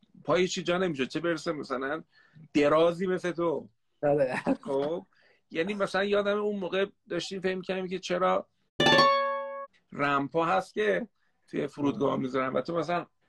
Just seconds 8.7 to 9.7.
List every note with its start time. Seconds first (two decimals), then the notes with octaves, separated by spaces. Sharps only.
8.80 D5
8.86 A5
8.92 C#5
8.98 C#6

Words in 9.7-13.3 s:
رمپا هست که توی فرودگاه می‌ذارن. و تو مثلا